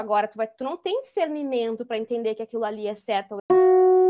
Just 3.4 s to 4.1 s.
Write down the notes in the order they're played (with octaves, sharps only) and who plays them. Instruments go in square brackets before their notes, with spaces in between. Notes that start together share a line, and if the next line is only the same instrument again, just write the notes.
[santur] F#4